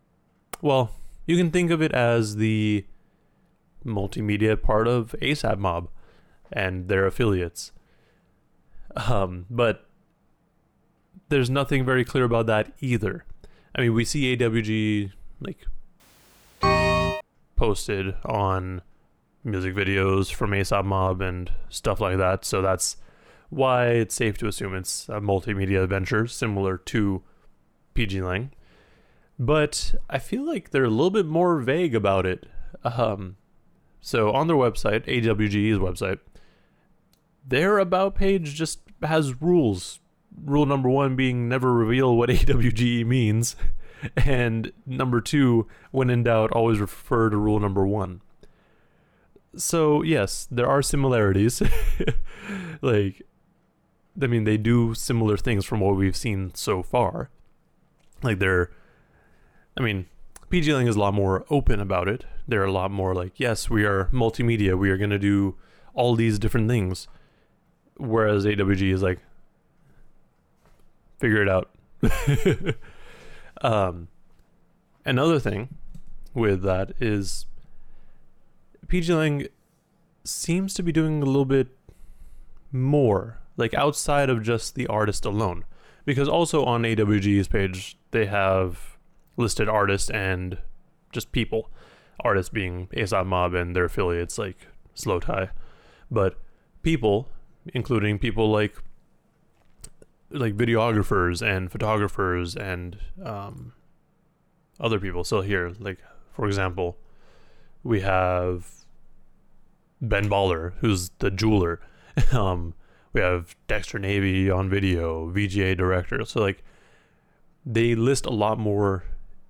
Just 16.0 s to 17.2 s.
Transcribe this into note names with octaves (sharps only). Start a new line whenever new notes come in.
A1 E2 G4 D#5 A#5 C#6